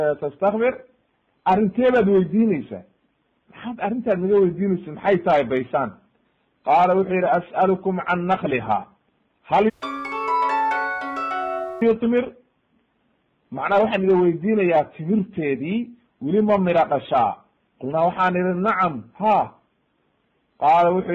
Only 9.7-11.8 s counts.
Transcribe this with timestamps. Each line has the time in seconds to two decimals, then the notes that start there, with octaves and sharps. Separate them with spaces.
9.82 C#4 D6
10.05 C#6
10.12 A4
10.28 B5
10.42 C#4
10.49 A5
10.71 C#4 F#5
11.01 C#4
11.16 E5
11.31 F#4